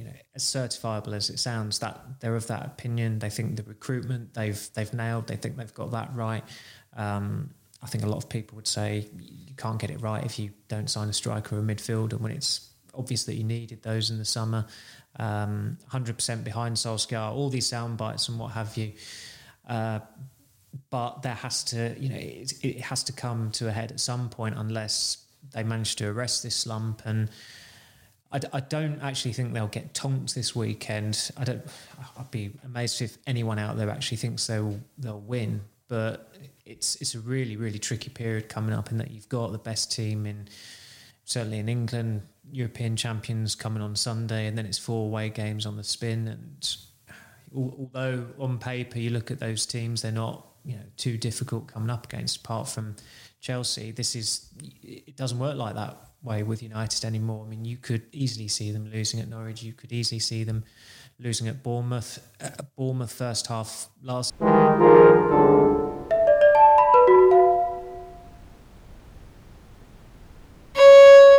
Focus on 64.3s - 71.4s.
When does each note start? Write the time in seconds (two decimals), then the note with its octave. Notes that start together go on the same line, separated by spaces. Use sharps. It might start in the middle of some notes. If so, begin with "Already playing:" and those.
64.41 D#3 E3 G3 G#3
64.79 G2 D#3 F3 F4 G#4 A#4
65.30 G#1 C#2 G2 D3 G#3 A4
66.11 E5
66.27 D5
66.41 D5
66.55 A5
66.78 B5
66.94 B4
67.07 F#4
67.31 F5
70.76 C#5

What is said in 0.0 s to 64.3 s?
know as certifiable as it sounds that they're of that opinion. They think the recruitment they've they've nailed they think they've got that right. Um, I think a lot of people would say you can't get it right if you don't sign a striker or a midfielder when it's obvious that you needed those in the summer. Um, 100% behind Solskjaer all these sound bites and what have you. Uh, but there has to you know it, it has to come to a head at some point unless they managed to arrest this slump and I, I don't actually think they'll get tonked this weekend. I don't. I'd be amazed if anyone out there actually thinks they'll they'll win. But it's it's a really really tricky period coming up in that you've got the best team in certainly in England, European champions coming on Sunday, and then it's four away games on the spin. And although on paper you look at those teams, they're not you know too difficult coming up against, apart from Chelsea, this is it doesn't work like that way with United anymore. I mean, you could easily see them losing at Norwich. You could easily see them losing at Bournemouth. At Bournemouth first half last